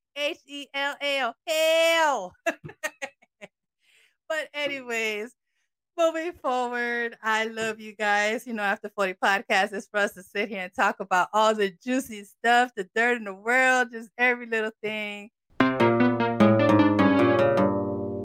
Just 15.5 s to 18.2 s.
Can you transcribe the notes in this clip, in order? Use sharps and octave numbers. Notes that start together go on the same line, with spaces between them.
C3 C4
A#2 A#3
B3
A#3
A2 G#3
D4
G#2
D4
G2 C#4
A#2
C#3
G2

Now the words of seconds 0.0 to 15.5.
H E L L. Hell. but anyways, moving forward, I love you guys. You know, after 40 podcasts is for us to sit here and talk about all the juicy stuff, the dirt in the world, just every little thing